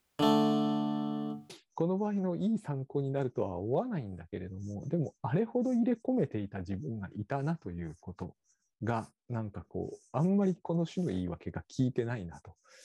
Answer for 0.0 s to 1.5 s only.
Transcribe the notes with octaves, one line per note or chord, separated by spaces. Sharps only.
D3 A3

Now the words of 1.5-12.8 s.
この場合のいい参考になるとは思わないんだけれども、でもあれほど入れ込めていた自分がいたなということが、なんかこう、あんまりこの種の言い訳が効いてないなと。